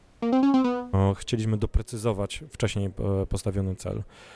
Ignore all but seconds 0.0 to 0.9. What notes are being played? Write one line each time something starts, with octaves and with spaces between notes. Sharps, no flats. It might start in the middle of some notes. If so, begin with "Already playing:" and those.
A#3
C4
C#4
C4
B3